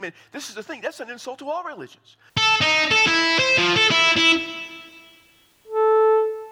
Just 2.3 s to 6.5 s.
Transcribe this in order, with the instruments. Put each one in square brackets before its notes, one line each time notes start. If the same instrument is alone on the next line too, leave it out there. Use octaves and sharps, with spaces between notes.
[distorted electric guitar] A4
D#4
A4
E4
C5
F3
A4
E4
E4
[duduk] A4